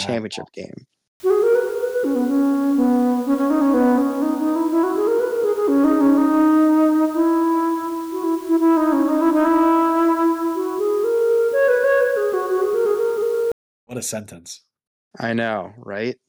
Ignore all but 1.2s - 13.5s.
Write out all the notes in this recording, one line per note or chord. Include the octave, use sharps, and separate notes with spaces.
F#4
G#4
A#4
B4
B4
B4
C#4
B3
C#4
B3
C#4
C#4
D#4
C#4
B3
C#4
D#4
D#4
E4
E4
F#4
G#4
A#4
B4
A#4
G#4
G#4
C#4
D#4
C#4
D#4
E4
F#4
E4
E4
E4
D#4
C#4
D#4
E4
D#4
E4
F#4
G#4
A#4
C#5
B4
C#5
B4
G#4
F#4
F#4
G#4
A#4
G#4
A#4
G#4
A#4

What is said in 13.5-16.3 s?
What a sentence. I know, right?